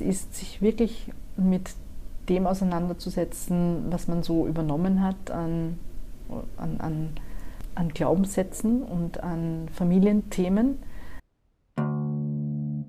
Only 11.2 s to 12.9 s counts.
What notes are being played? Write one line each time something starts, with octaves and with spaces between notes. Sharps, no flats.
D2